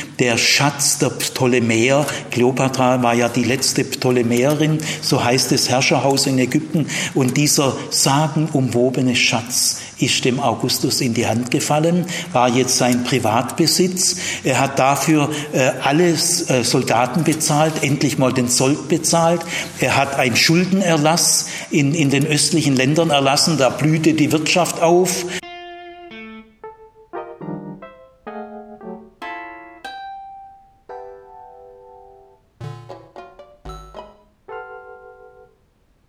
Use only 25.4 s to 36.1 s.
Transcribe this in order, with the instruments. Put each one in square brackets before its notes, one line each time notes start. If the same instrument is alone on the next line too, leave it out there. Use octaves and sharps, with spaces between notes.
[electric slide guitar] F4
A3
[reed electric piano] A4
F4 G4 A#4 D#5
D#3 F3 G3 D4 A#5
C5 E5
A3 G#4 D#5 F5 F#5 G#5
F#3 A3 G4
[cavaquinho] E4 F4 A4 C#5
G5
[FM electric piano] G4 B4 E5 F#5 G5 A5
[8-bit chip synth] A#2 D3
[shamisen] E3 C5 C#5
F#3 F4
D5
[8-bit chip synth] G#1 E6 [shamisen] F#4
[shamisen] G#3 D#5 B5
[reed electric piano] G4 A4 B4 F#5 C6 F6